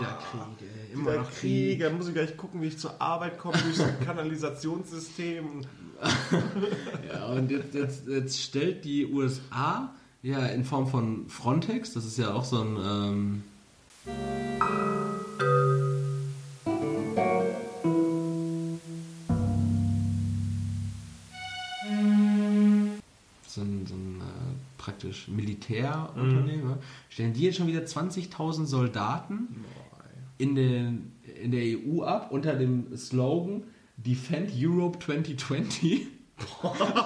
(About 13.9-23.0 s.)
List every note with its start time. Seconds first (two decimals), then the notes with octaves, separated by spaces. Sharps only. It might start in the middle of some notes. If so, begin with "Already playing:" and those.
14.07 C#2 A#3 G4
14.61 D3 F#3 G#3 D#6
15.40 C#3 G4 B4 D#6
16.66 E4 F#4 G4
16.82 D3
16.97 A3
17.16 F#3 A#3 F#4 G4 E5 F#5
17.40 C5
17.84 E3 E4
19.29 C#2 G2 E3 A#3
21.30 F#5
21.80 G#3